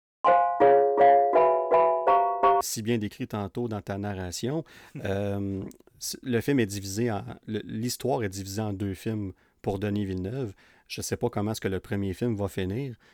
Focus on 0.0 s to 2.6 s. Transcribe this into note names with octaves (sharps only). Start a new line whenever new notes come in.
C5 F5 G#5 C6
F4 G#4 C#5 F5
F4 G#4 C#5 F5
F#4 B4 E5 G#5 B5
F#4 B4 E5 G#5 B5
G4 C5 F5 A#5 C#6
G4 C5 F5 A#5 C#6